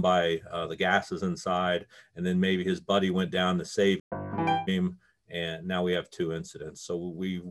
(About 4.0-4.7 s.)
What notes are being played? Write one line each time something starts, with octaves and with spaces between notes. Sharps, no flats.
G1
G2
E3
G5